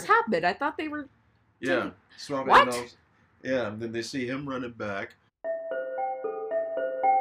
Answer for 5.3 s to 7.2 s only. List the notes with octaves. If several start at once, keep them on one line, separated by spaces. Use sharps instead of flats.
E5
C5
G5
A4
E5
C5
G5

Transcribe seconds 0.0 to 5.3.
just happened? I thought they were. Yeah. Swapping What? those- Yeah, and then they see him running back